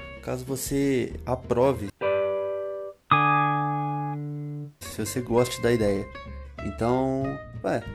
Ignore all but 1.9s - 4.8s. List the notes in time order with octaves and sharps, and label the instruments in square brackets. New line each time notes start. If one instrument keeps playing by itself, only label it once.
[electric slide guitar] G4 B4 D5
[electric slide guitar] D3 [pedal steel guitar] G#5 D6 D#6